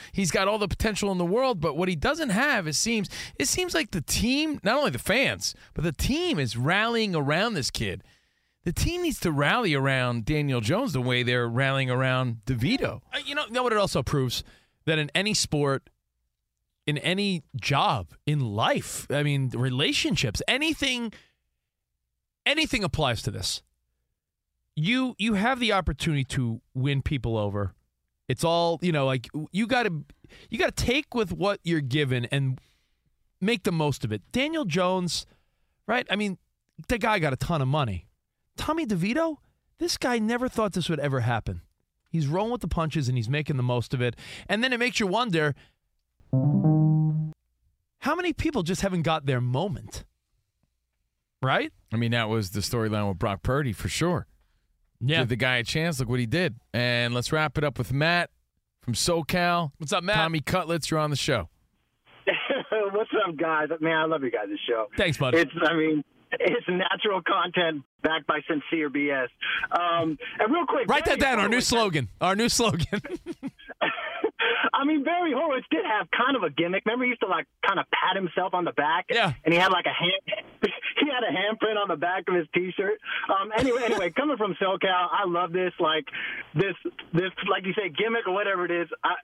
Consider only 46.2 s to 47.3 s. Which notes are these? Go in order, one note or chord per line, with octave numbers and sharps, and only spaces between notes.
C3
D3
G3
D#3